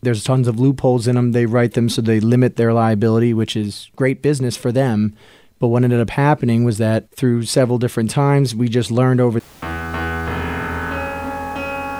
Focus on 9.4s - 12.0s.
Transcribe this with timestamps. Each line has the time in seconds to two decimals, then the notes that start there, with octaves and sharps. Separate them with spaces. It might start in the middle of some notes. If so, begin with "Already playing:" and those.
9.62 E2
9.94 E2
10.27 F1
10.59 F1
10.91 C#4
11.24 C#4
11.56 C#4